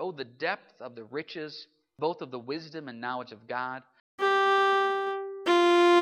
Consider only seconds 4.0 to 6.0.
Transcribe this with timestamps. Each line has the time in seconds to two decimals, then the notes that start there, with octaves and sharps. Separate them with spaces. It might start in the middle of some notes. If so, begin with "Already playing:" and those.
4.20 G4
5.47 F4